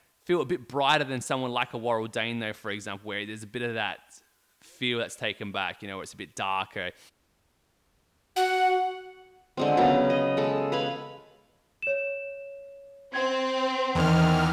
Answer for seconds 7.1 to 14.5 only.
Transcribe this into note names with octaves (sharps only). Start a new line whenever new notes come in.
F#4 F#5
D3 G#3 C4
C#3 F#3 B3 A#4
D#5
G#3 A4
B4 F5 G#5 B5
C#5 E7
C4 G#6
E2 D#3 F6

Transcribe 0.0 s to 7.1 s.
feel a bit brighter than someone like a Warrell Dane, though, for example, where there's a bit of that feel that's taken back. You know, where it's a bit darker.